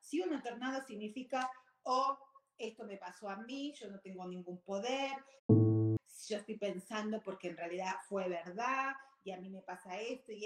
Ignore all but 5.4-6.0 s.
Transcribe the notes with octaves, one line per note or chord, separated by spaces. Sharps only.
A2